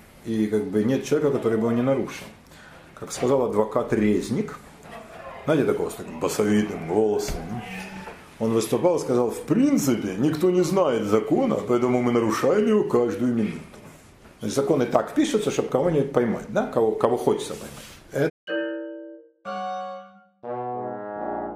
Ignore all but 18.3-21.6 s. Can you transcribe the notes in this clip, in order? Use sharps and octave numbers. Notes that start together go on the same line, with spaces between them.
E4 A#4 C5 D5 G6 F#7
G3 C#5 F#5 D6 F6
B2
G#2
A#1